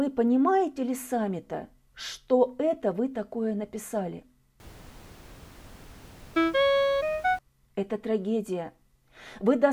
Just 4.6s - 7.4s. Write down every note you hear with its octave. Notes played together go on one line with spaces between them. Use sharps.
E4
C#5
D#5
F#5